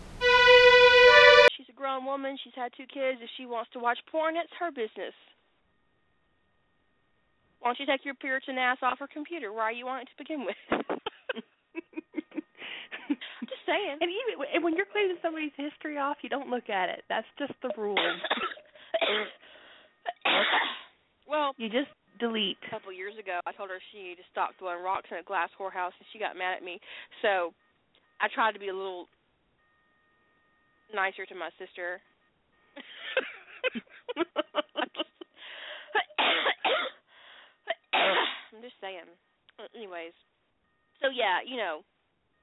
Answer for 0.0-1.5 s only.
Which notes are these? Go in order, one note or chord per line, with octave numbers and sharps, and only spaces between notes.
B4
D5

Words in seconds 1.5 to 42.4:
She's a grown woman, she's had two kids, if she wants to watch porn, it's her business. Why don't you take your Puritan ass off her computer? Why are you on it to begin with? I'm just saying. And even and when you're cleaning somebody's history off, you don't look at it. That's just the rule. well, you just delete. A couple years ago, I told her she needed to stop throwing rocks in a glass whorehouse, and she got mad at me. So I tried to be a little nicer to my sister. I'm just saying. Anyways, so yeah, you know,